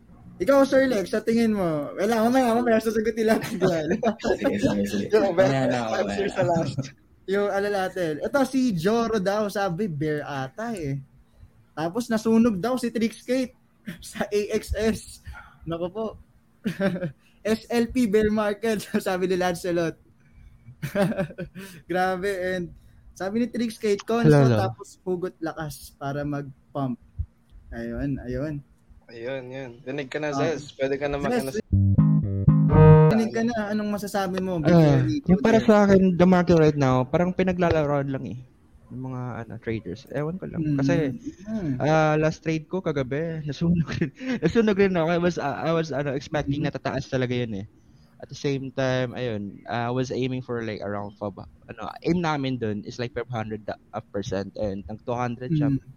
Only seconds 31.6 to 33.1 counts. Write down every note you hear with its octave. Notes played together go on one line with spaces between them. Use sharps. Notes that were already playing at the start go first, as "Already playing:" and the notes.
G2
D#3 G#3 C4
G2
D#3 G#3 C4
G1 D#3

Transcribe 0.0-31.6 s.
Ikaw, Sir Lex, sa tingin mo. Wala, mamaya, mamaya, sasagutin lang yan. Sige, sige, sige. Yung mamaya answer na. sa last. yung ano natin. Ito si Joro daw, sabi, bear ata eh. Tapos nasunog daw si Trixkate sa AXS. Nako po. SLP bear market, sabi ni Lancelot. Grabe and sabi ni Trixkate, konso Hello, hello. tapos hugot lakas para mag-pump. Ayun, ayun. Ayun, yun. Dinig ka na, Ah. Zez. Pwede ka na makina sa